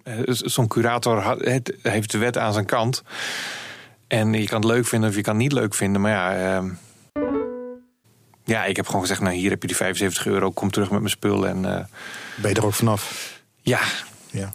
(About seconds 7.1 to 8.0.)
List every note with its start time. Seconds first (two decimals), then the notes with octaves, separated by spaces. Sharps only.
7.16 D4
7.22 B3
7.28 C#4
7.34 A4
7.40 B3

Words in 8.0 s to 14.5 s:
ja ik heb gewoon gezegd, nou hier heb je die 75 euro. Kom terug met mijn spul. En, uh, ben je er ook vanaf? Ja. ja.